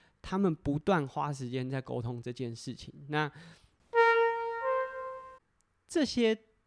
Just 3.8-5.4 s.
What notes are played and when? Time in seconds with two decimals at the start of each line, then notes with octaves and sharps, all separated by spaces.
3.95 A#4
4.63 C5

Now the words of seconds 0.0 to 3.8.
他们不断花时间在沟通这件事情。那